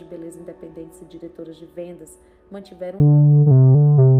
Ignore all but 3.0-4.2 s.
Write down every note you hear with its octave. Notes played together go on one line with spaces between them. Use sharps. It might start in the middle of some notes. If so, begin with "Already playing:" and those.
Already playing: D3
D3
C3
D3
C3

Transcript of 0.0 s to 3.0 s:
beleza independentes e diretoras de vendas mantiveram